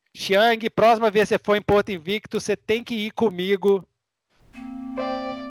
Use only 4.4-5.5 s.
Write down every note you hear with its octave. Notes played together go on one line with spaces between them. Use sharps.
A#3 C4
C5 D5 E5 G5